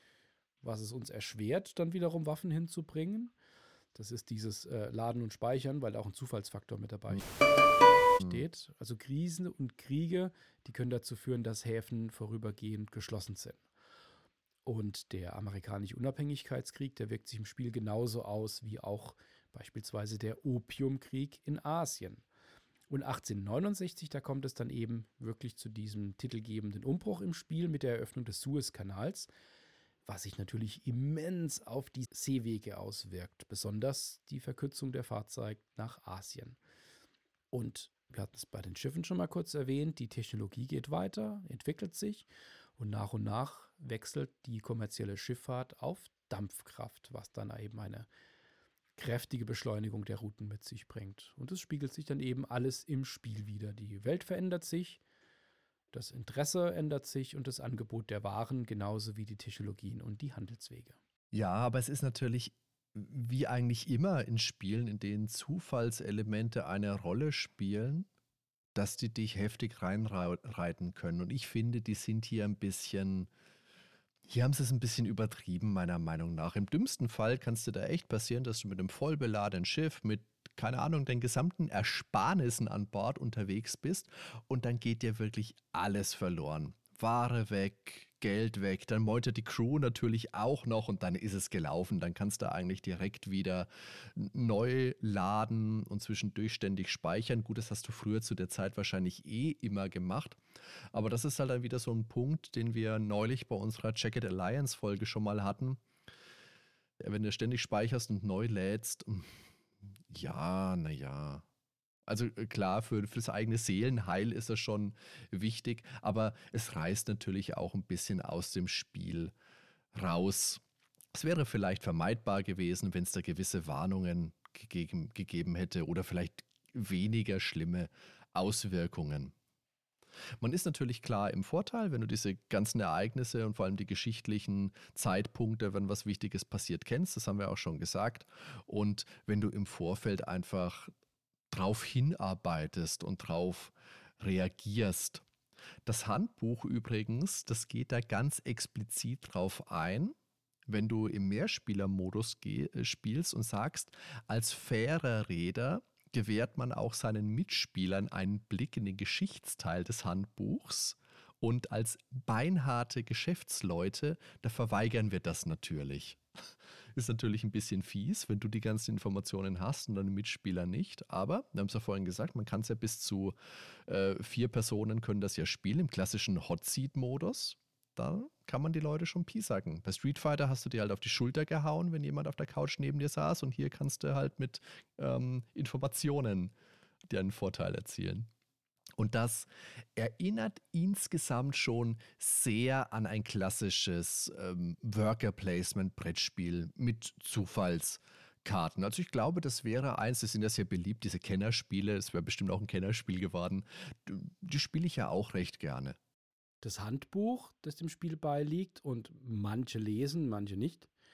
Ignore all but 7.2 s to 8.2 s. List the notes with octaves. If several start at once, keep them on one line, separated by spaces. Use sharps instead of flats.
D5
D5
B4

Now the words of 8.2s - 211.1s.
steht. Also Krisen und Kriege, die können dazu führen, dass Häfen vorübergehend geschlossen sind. Und der amerikanische Unabhängigkeitskrieg, der wirkt sich im Spiel genauso aus wie auch beispielsweise der Opiumkrieg in Asien. Und 1869, da kommt es dann eben wirklich zu diesem titelgebenden Umbruch im Spiel mit der Eröffnung des Suezkanals was sich natürlich immens auf die Seewege auswirkt, besonders die Verkürzung der Fahrzeit nach Asien. Und wir hatten es bei den Schiffen schon mal kurz erwähnt, die Technologie geht weiter, entwickelt sich und nach und nach wechselt die kommerzielle Schifffahrt auf Dampfkraft, was dann eben eine kräftige Beschleunigung der Routen mit sich bringt. Und es spiegelt sich dann eben alles im Spiel wieder. Die Welt verändert sich, das Interesse ändert sich und das Angebot der Waren genauso wie die Technologien und die Handelswege. Ja, aber es ist natürlich wie eigentlich immer in Spielen, in denen Zufallselemente eine Rolle spielen, dass die dich heftig reinreiten können. Und ich finde, die sind hier ein bisschen, hier haben sie es ein bisschen übertrieben, meiner Meinung nach. Im dümmsten Fall kann es dir da echt passieren, dass du mit einem vollbeladenen Schiff mit keine Ahnung, deinen gesamten Ersparnissen an Bord unterwegs bist und dann geht dir wirklich alles verloren. Ware weg, Geld weg, dann meutet die Crew natürlich auch noch und dann ist es gelaufen. Dann kannst du eigentlich direkt wieder neu laden und zwischendurch ständig speichern. Gut, das hast du früher zu der Zeit wahrscheinlich eh immer gemacht. Aber das ist halt dann wieder so ein Punkt, den wir neulich bei unserer Jacket Alliance Folge schon mal hatten. Wenn du ständig speicherst und neu lädst, ja, naja. Also äh, klar, für, für das eigene Seelenheil ist das schon wichtig, aber es reißt natürlich auch ein bisschen aus dem Spiel raus. Es wäre vielleicht vermeidbar gewesen, wenn es da gewisse Warnungen gegeben, gegeben hätte oder vielleicht weniger schlimme Auswirkungen. Man ist natürlich klar im Vorteil, wenn du diese ganzen Ereignisse und vor allem die geschichtlichen Zeitpunkte, wenn was Wichtiges passiert, kennst. Das haben wir auch schon gesagt. Und wenn du im Vorfeld einfach drauf hinarbeitest und drauf reagierst. Das Handbuch übrigens, das geht da ganz explizit drauf ein, wenn du im Mehrspielermodus äh, spielst und sagst, als fairer Räder gewährt man auch seinen Mitspielern einen Blick in den Geschichtsteil des Handbuchs Und als beinharte Geschäftsleute, da verweigern wir das natürlich. Ist natürlich ein bisschen fies, wenn du die ganzen Informationen hast und deine Mitspieler nicht. Aber, wir haben es ja vorhin gesagt, man kann es ja bis zu äh, vier Personen können das ja spielen im klassischen Hot Seat-Modus. Da kann man die Leute schon piesacken. Bei Street Fighter hast du dir halt auf die Schulter gehauen, wenn jemand auf der Couch neben dir saß. Und hier kannst du halt mit ähm, Informationen dir einen Vorteil erzielen. Und das erinnert insgesamt schon sehr an ein klassisches ähm, Worker-Placement-Brettspiel mit Zufallskarten. Also ich glaube, das wäre eins, das sind ja sehr beliebt, diese Kennerspiele. Es wäre bestimmt auch ein Kennerspiel geworden. Die spiele ich ja auch recht gerne. Das Handbuch, das dem Spiel beiliegt und manche lesen, manche nicht.